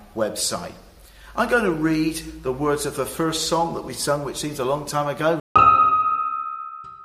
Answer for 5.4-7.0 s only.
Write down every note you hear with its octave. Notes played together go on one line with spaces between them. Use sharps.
D#6 E6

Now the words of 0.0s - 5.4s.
website. I'm going to read the words of the first song that we sung, which seems a long time ago